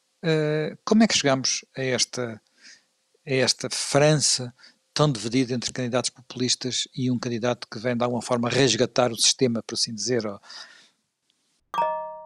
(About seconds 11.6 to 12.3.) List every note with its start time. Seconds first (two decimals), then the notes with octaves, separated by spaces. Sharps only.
11.74 D6
11.78 A#5
11.82 D#5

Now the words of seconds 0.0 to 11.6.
uh, como é que chegamos a esta, a esta França tão dividida entre candidatos populistas e um candidato que vem de alguma forma resgatar o sistema, por assim dizer? A